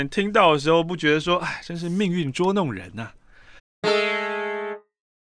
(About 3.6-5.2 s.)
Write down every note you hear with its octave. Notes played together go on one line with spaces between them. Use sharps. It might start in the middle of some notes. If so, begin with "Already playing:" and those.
G#3 A3 A4